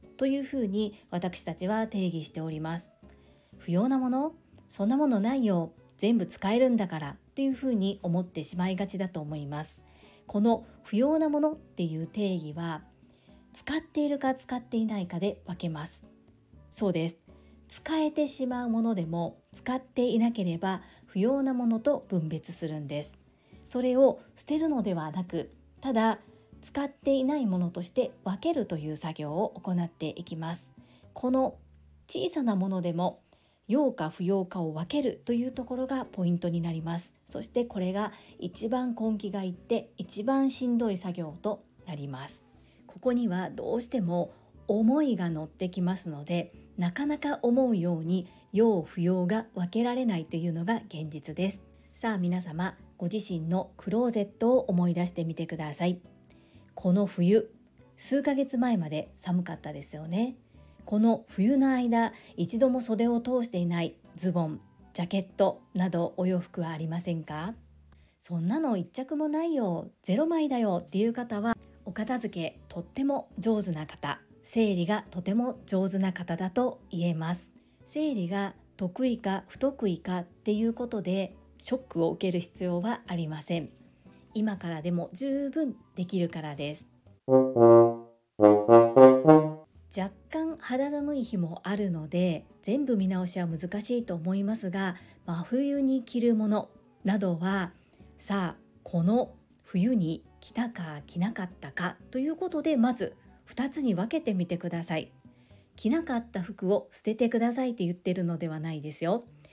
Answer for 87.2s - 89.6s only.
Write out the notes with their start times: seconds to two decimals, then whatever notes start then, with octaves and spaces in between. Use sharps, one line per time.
87.29 C3
87.56 A#2
88.41 G#2
88.68 A#2
88.96 C3
89.25 D#3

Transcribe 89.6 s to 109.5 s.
若干肌寒い日もあるので全部見直しは難しいと思いますが真冬に着るものなどは さあこの冬に着たか着なかったかということでまず2つに分けてみてください。着なかった服を捨ててくださいって言ってるのではないですよ。